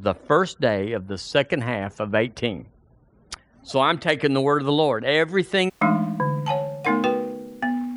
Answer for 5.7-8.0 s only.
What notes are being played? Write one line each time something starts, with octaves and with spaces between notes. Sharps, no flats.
E3 G#3 A3 D4 D#4
D3
C#5 F#5 G#5 A5
A3 B3 D#4 A#4 F#5
F#4 B4 G5
B3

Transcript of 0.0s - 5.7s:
the first day of the second half of 18. So I'm taking the word of the Lord. Everything